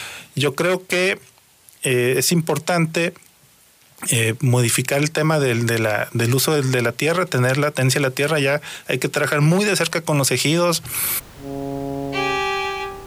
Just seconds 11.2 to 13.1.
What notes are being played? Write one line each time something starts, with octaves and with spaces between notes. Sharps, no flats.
C#3
G4 G#5